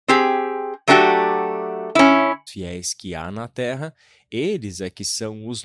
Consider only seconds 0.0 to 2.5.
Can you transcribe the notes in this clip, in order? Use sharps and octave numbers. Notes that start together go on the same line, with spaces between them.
C4 G4 G#4
F#3 A3 D4 F#4 G4
C#4 E4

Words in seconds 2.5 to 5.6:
fiéis que há na terra, eles é que são os